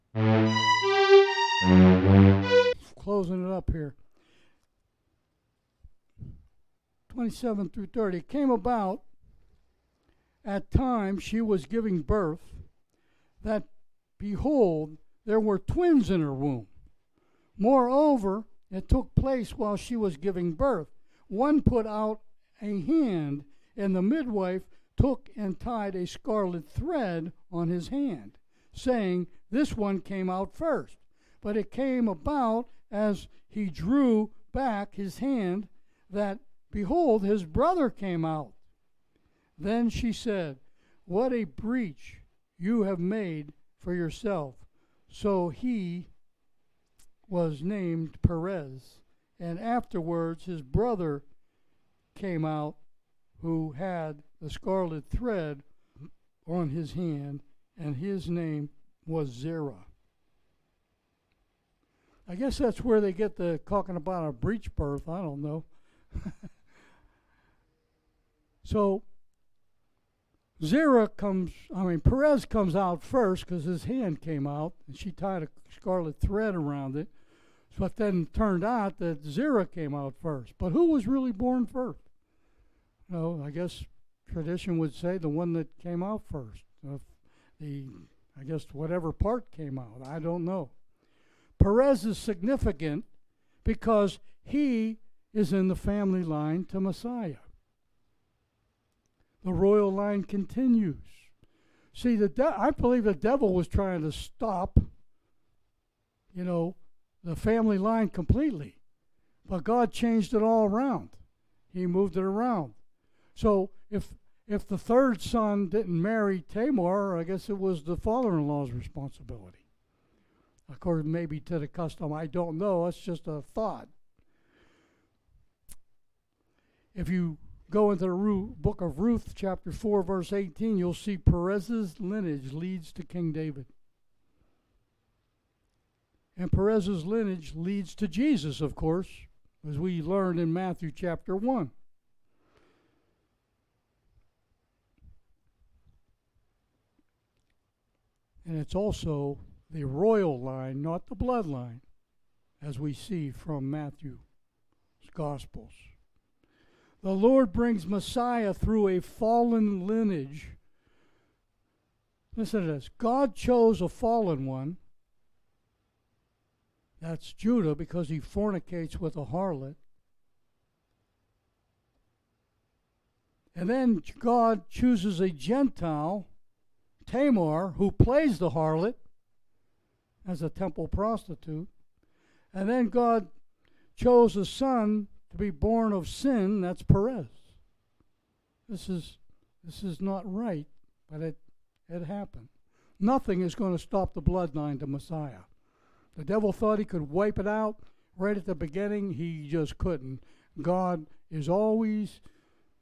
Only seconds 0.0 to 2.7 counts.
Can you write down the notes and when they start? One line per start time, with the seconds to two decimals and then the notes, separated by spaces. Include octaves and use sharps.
0.14 A2
0.44 B5
0.81 G4
1.23 A#5
1.60 F#2
1.98 G2
2.40 B4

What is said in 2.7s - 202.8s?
closing it up here. 27 through 30. It came about at times she was giving birth that, behold, there were twins in her womb. Moreover, it took place while she was giving birth. One put out a hand, and the midwife took and tied a scarlet thread on his hand, saying, This one came out first. But it came about as he drew back his hand that, behold, his brother came out. Then she said, What a breach you have made for yourself. So he was named Perez. And afterwards, his brother came out who had the scarlet thread on his hand, and his name was Zerah. I guess that's where they get the talking about a breech birth. I don't know. so Zerah comes, I mean, Perez comes out first because his hand came out, and she tied a scarlet thread around it. But then turned out that Zerah came out first. But who was really born first? No, I guess tradition would say the one that came out first. The, I guess whatever part came out. I don't know. Perez is significant because he is in the family line to Messiah. The royal line continues. See, the de- I believe the devil was trying to stop, you know, the family line completely. But God changed it all around. He moved it around. So if if the third son didn't marry Tamar, I guess it was the father-in-law's responsibility. According maybe to the custom, I don't know. It's just a thought. If you go into the book of Ruth, chapter 4, verse 18, you'll see Perez's lineage leads to King David. And Perez's lineage leads to Jesus, of course, as we learned in Matthew chapter 1. And it's also the royal line, not the bloodline, as we see from Matthew's Gospels. The Lord brings Messiah through a fallen lineage. Listen to this God chose a fallen one. That's Judah because he fornicates with a harlot. And then God chooses a Gentile, Tamar, who plays the harlot as a temple prostitute. And then God chose a son to be born of sin, that's Perez. This is this is not right, but it it happened. Nothing is going to stop the bloodline to Messiah. The devil thought he could wipe it out right at the beginning. He just couldn't. God is always,